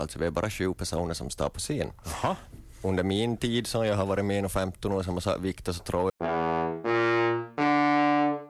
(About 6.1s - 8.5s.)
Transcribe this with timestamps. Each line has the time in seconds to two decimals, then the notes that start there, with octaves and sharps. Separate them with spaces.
6.20 E2
6.84 A#2
7.58 D3